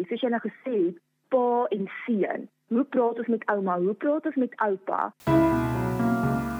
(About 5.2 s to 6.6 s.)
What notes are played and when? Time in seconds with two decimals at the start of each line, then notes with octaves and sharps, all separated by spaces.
5.27 C#2 E4
5.51 B2
5.74 F#3
5.99 A#3
6.23 C#2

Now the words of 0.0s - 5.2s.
Soos jy nou gesê het pa en seun hoe praat ons met ouma? Hoe praat ons met oupa?